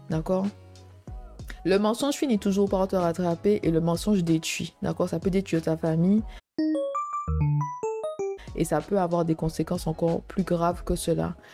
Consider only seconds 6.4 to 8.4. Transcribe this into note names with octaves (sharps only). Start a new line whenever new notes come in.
D#4
C#5
D6
D6
D#2
D3
B5
A4
D#5
G4